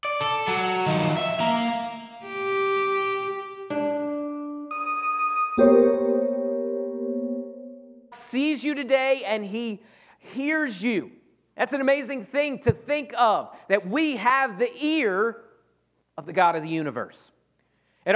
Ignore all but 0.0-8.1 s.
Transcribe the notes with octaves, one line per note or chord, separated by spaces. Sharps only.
D5
A4
F#3
D#3 F3
E5
A#3 A#5
G4
D4
D#6
A#3 B3 G4 A#4 C5 C#5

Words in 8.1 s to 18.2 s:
sees you today and He hears you. That's an amazing thing to think of, that we have the ear of the God of the universe. It